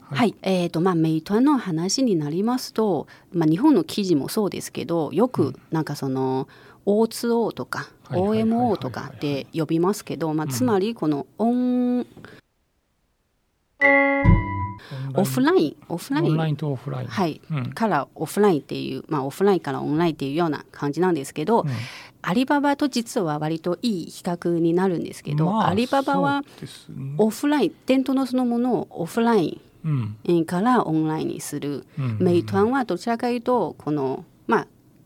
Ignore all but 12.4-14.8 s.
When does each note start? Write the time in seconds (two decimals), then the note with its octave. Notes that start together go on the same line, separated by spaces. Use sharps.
13.81 C#4 B6 C7
14.24 G2 E4 B5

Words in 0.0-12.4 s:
は、はい。いえっ、とまあメイトワンの話になりますと、まあ日本の記事もそうですけど、よくなんかその O2O とか OMO とかって呼びますけど、まあつまりこのオン、